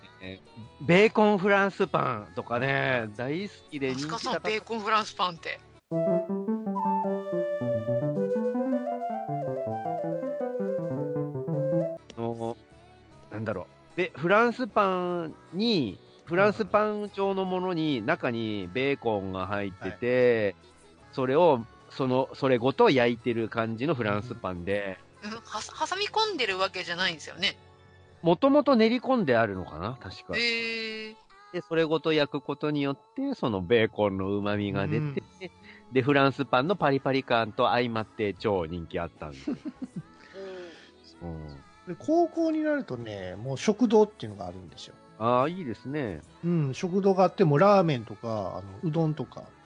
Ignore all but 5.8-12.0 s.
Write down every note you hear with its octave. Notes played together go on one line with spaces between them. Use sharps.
E3 E5
G3
F3
G3
A3
G3
B5
A5
G3
G3 D5
F3
B2
A2
B2
D3
G3 B4
B4
A3
B4
B3
C5
C4
B3 D5
F5
B3
F5
A3
G5
D3 F5
C3 C5
E5
A2
G5
E3 F5
E3 D5
C5
C4
D5
B3 C5
B4
G3
C5
E3
C5
C3
D3 C5
B4
D3
C3
E3
D3 C5
E3
E5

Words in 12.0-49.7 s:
の、なんだろう。で、フランスパンに、フランスパン状のものに、中にベーコンが入ってて、それを、その、それごと焼いてる感じのフランスパンで、うんは、挟み込んでるわけじゃないんですよね？もともと練り込んであるのかな？確か。へえ。で、それごと焼くことによって、そのベーコンの旨味が出て、で、フランスパンのパリパリ感と相まって超人気あったんですよ。うんで高校になるとね、もう食堂っていうのがあるんですよ。ああ、いいですね。うん、食堂があってもラーメンとか、あの、うどんとか、